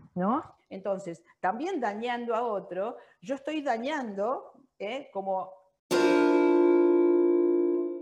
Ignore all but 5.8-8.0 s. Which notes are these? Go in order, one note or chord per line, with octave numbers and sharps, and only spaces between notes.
D4 E4 F4 A#4 C5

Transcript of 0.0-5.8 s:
¿no? Entonces, también dañando a otro, yo estoy dañando, ¿eh? como